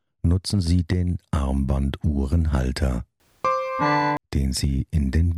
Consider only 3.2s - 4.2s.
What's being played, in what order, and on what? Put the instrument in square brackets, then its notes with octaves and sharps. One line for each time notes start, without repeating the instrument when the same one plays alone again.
[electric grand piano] C5 C6 D6
[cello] D3 [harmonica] B4 A5